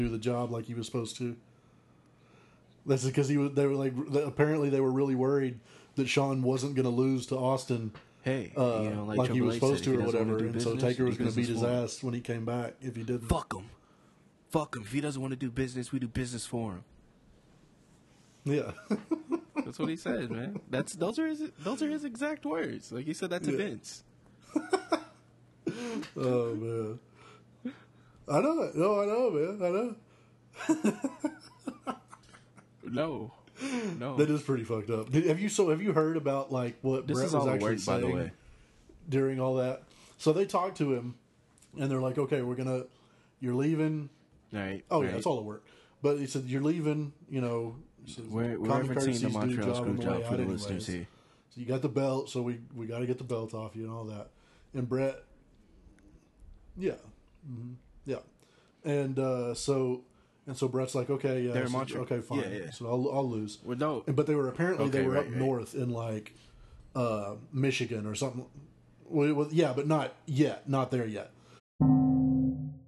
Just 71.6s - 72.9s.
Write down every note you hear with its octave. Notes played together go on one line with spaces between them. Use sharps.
E1 D3 C4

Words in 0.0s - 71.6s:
do the job like he was supposed to. That's because he was. They were like. Apparently, they were really worried that Shawn wasn't going to lose to Austin Hey, uh, you know, like, like, he was supposed said, to or he doesn't wanna whatever, do and so Taker was going to beat his him. ass when he came back if he didn't. Fuck him. Fuck him. If he doesn't want to do business, we do business for him. Yeah, That's what he said, man. That's those are his those are his exact words. Like he said that to Yeah. Vince. oh man, I know it. No, I know, man. I know. No, no. That is pretty fucked up. Did- Have you so have you heard about like what this Bret is was actually work, by the saying way. during all that? So they talked to him, and they're like, "Okay, we're gonna, you're leaving." Right. Oh right. yeah, it's all a work. But he said you're leaving. You know, We're, we're referencing the Montreal job Screwjob for the listeners here. So you got the belt, so we we got to get the belt off you and all that. And Bret, yeah, hmm yeah, and uh, so and so Bret's like, okay, yeah, so- Montreal- okay, fine. yeah, yeah. So I'll I'll lose. Well, no. But they were apparently they were right, up right. north in like uh, Michigan or something. Well, well, yeah, but not yet, not there yet.